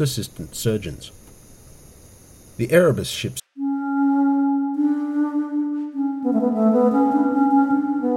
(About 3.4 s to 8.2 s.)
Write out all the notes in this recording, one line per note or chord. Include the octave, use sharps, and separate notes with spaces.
C#4
D4
C#4
B3
A3
B3
A3
B3
C#4
D4
C#4
C#4
D4
B3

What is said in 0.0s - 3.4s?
assistant surgeons. The Erebus ship's